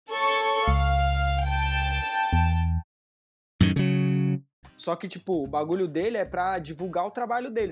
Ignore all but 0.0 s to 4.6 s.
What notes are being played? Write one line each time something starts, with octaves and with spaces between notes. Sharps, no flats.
A4 C#5 C#6
C#2 F5
G5 A5
E2
F#2 A2 D#3
C#3 F#3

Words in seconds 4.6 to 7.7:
Só que, tipo, o bagulho dele é pra divulgar o trabalho dele.